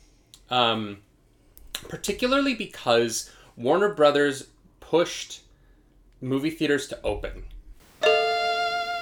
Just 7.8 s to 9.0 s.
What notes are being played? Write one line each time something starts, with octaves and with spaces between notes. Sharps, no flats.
A4 D#5 F5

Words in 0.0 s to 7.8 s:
Um, particularly because Warner Brothers pushed movie theaters to open